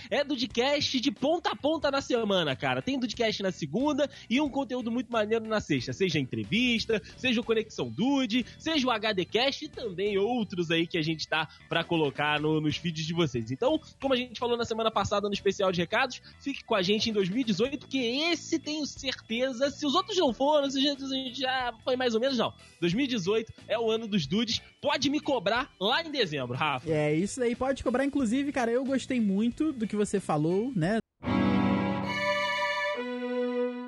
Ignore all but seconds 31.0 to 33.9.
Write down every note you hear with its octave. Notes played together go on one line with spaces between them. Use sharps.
E2 G2 B2 F#3 C#4 E4
D5 B5 C#7
B3 B4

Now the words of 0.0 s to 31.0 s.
É Dudcast de ponta a ponta na semana, cara. Tem Dudcast na segunda e um conteúdo muito maneiro na sexta. Seja entrevista, seja o Conexão Dude, seja o HDcast e também outros aí que a gente tá para colocar no, nos feeds de vocês. Então, como a gente falou na semana passada no especial de recados, fique com a gente em 2018, que esse tenho certeza, se os outros não foram, se a gente já foi mais ou menos, não. 2018 é o ano dos dudes, pode me cobrar lá em dezembro, Rafa. É, isso aí pode cobrar. Inclusive, cara, eu gostei muito do que você falou, né?